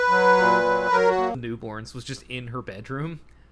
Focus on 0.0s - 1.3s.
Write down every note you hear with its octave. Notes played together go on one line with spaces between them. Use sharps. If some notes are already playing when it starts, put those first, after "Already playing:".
Already playing: B4
F#3
A#2
F#3
F#3 A#4
F#4
A#3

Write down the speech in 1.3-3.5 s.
newborns was just in her bedroom